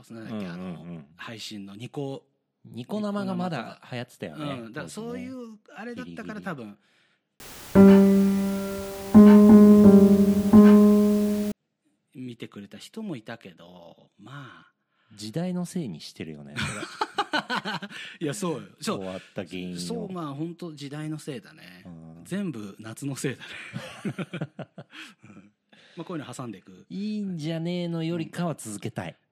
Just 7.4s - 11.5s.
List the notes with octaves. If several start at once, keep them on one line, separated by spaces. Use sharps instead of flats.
G3
G#3
G#3
G3
G#3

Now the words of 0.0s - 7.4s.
そのだっけ、あうんうんうのん、配信のニコ、ーニコ生がまだ流行ってたよね、うん、だからそういうあれだったから多分